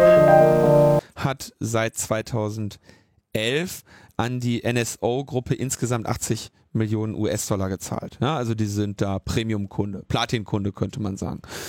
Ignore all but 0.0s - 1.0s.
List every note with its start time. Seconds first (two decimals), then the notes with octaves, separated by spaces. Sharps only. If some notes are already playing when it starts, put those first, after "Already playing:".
Already playing: F3 C5 D#5
0.16 D3
0.28 D#5 G5
0.40 A#3
0.63 D3